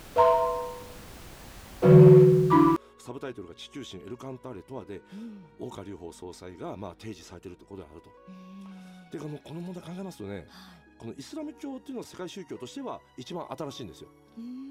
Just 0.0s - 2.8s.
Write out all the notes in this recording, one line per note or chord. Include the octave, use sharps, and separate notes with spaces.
B4 E5 A#5 C6
D3 E3 F#3 F#4 B4
F#4
D4 E4 B5 D6